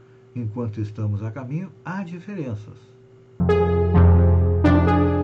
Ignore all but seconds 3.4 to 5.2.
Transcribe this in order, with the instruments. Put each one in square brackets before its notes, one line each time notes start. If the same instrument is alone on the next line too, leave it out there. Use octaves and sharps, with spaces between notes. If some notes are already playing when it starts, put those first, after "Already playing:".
Already playing: [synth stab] F2 C3 F3
G#4
F2 C3 F3
F2 C3 F3 D4
G#4